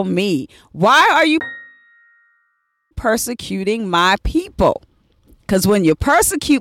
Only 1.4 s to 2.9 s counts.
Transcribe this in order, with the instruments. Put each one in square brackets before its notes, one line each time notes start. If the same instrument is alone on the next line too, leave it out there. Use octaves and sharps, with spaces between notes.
[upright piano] A#6